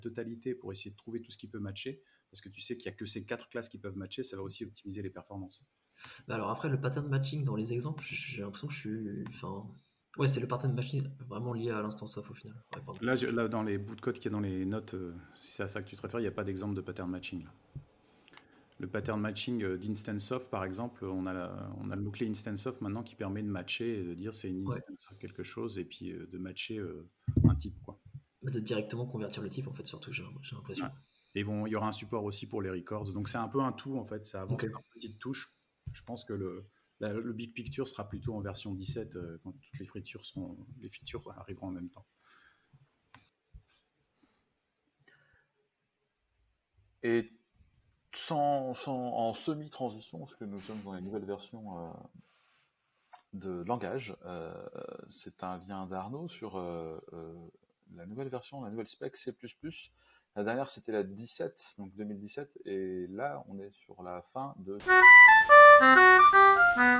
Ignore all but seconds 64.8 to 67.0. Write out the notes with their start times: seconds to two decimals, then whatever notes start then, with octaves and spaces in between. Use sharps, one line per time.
64.88 F#4
65.02 B5
65.28 A5
65.50 D5
65.81 C4
65.96 F#4
66.19 D6
66.33 G4
66.58 F5
66.78 B3